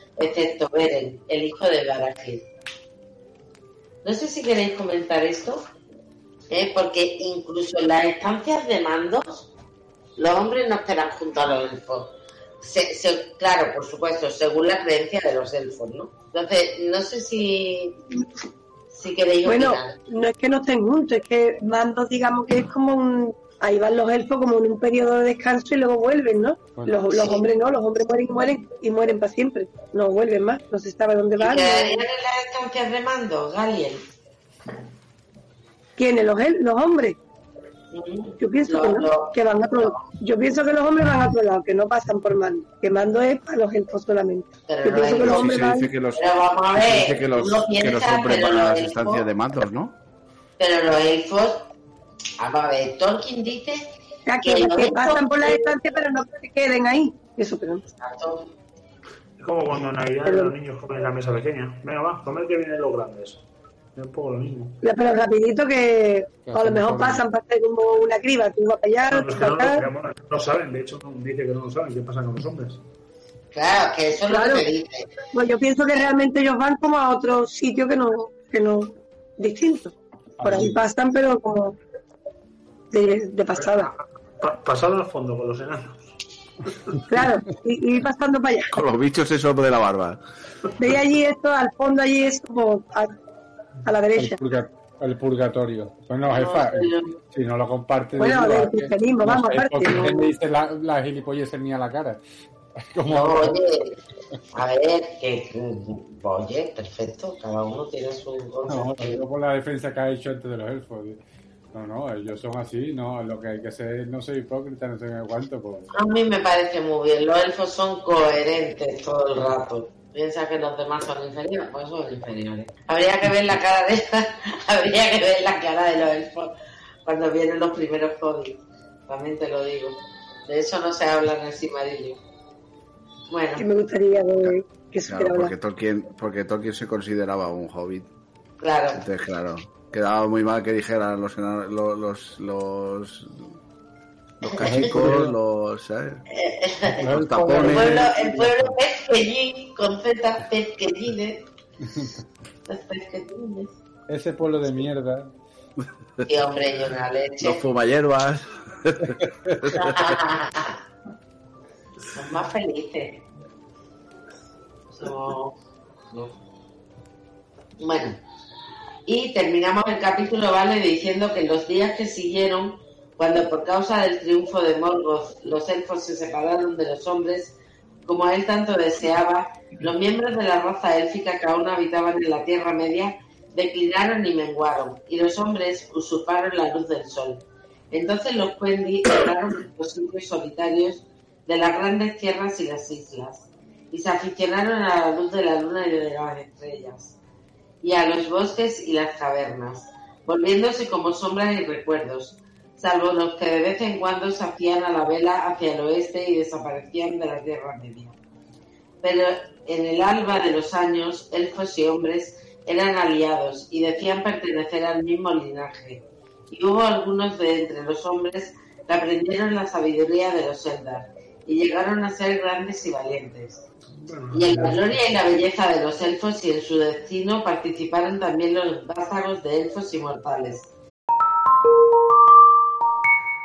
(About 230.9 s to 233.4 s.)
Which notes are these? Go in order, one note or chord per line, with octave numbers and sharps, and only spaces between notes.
A#5
E6
C6
A#4
A#5
D6
D6
A#5
C#7